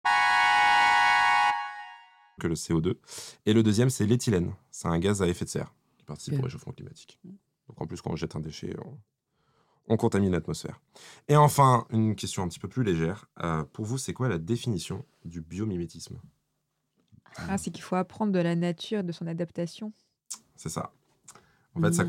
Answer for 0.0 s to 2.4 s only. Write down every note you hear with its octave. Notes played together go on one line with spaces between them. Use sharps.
F#5 G#5 A#5 B5 C#6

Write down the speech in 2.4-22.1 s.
que le CO2. Et le deuxième, c'est l'éthylène. C'est un gaz à effet de serre qui participe au réchauffement climatique. Donc en plus, quand on jette un déchet, on, on contamine l'atmosphère. Et enfin, une question un petit peu plus légère. Euh, pour vous, c'est quoi la définition du biomimétisme? Ah, c'est qu'il faut apprendre de la nature, de son adaptation. C'est ça. En fait, ça Mhm.